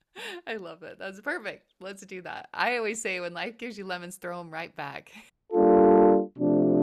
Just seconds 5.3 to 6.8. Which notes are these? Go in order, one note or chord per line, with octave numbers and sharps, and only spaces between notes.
G3 A#3 D4 F4 A4
C3 F3 A3 D4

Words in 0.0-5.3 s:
I love it. That's perfect. Let's do that. I always say when life gives you lemons, throw them right back.